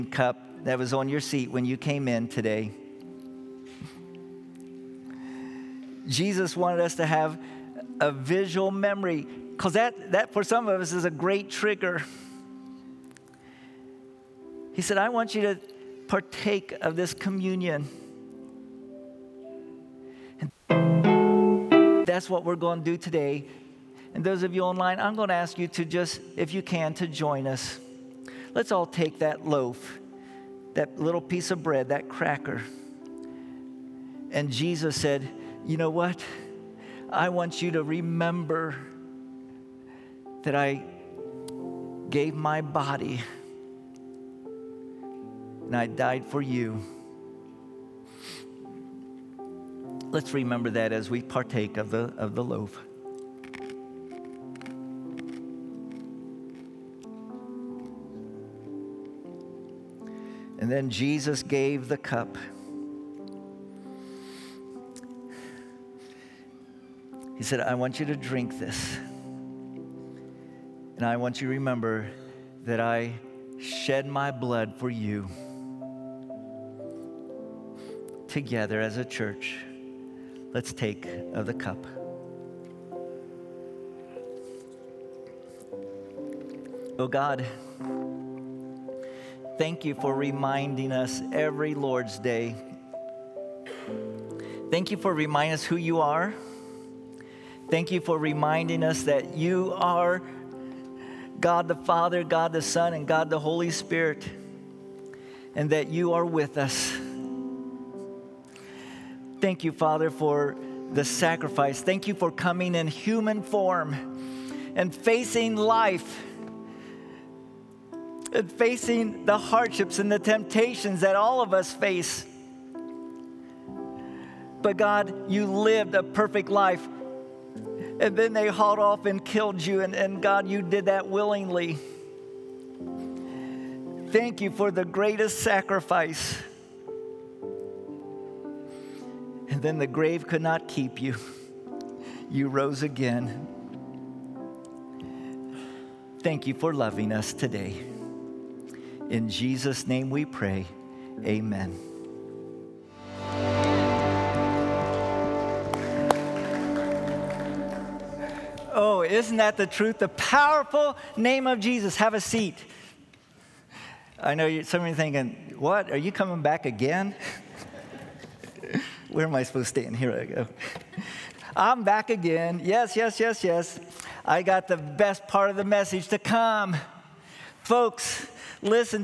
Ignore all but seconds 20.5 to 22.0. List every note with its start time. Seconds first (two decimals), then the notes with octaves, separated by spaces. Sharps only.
20.70 C#2 E3 C5
21.04 G#3 F#4 A4
21.72 E4 G4